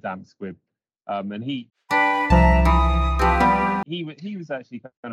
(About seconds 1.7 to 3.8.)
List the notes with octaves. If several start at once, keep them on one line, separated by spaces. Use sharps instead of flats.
D4 B4 G5 B5
C2 F3 E5 A5 A#5
E3 D#6
F3 C4 G4 B4
G3 B3